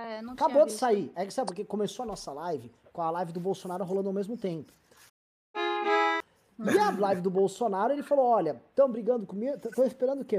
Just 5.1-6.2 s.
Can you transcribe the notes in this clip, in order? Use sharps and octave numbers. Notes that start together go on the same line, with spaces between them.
F4 G#4
E4 G#4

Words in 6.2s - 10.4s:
E a live do Bolsonaro, ele falou: olha, estão brigando comigo, estão esperando o quê?